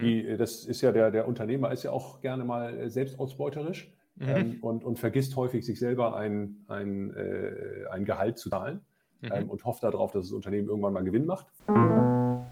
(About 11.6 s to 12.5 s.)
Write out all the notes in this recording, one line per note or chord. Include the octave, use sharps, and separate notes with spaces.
G#3
A#2
E3
A3
B2